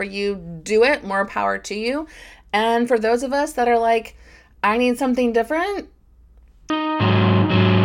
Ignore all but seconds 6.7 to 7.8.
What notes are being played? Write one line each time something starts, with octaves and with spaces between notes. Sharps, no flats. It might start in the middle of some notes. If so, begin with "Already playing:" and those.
Already playing: D#4
G#2 F#3
G#2 F#3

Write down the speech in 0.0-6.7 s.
you, do it. More power to you. And for those of us that are like, I need something different,